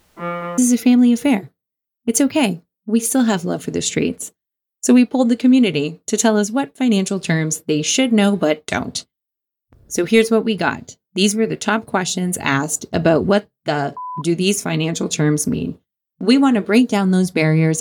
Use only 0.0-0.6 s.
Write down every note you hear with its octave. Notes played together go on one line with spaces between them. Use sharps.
F3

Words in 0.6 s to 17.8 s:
is a family affair. It's okay. We still have love for the streets. So we pulled the community to tell us what financial terms they should know but don't. So here's what we got. These were the top questions asked about what the do these financial terms mean. We want to break down those barriers